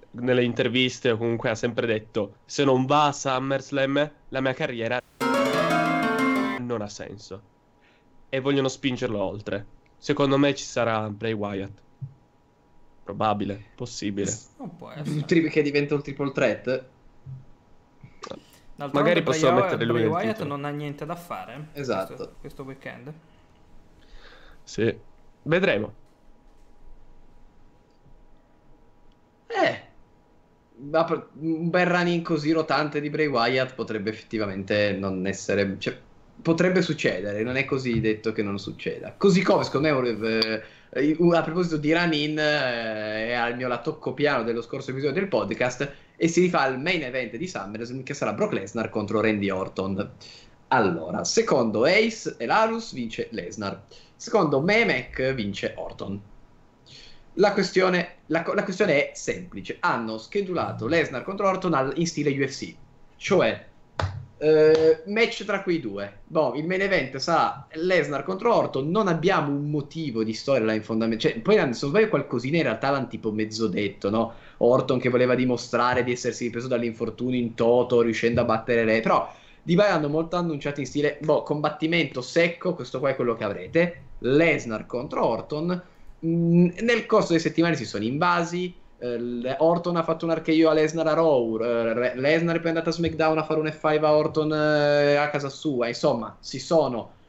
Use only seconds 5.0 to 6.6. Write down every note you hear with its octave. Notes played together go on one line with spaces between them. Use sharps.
C4 A#4
A3 C#5
D5
E3 D#5
D#4 F5
C4
A3
C4
G3